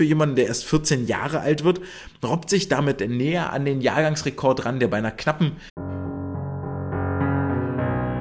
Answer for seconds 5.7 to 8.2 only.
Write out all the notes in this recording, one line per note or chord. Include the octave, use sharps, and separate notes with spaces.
F#1
F#1
C#3
F#1
F#1
C#3
B2
B1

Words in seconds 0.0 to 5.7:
jemanden, der erst 14 Jahre alt wird, robbt sich damit näher an den Jahrgangsrekord ran, der bei einer knappen